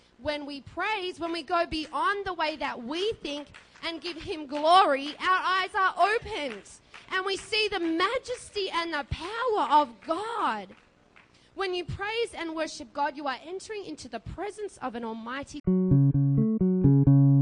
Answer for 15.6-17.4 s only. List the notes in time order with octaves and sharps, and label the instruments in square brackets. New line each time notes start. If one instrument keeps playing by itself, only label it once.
[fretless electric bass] F#3
C#3
C#3
A3
F#3
C#3
C#3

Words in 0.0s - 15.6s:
when we praise, when we go beyond the way that we think and give Him glory, our eyes are opened and we see the majesty and the power of God. When you praise and worship God, you are entering into the presence of an Almighty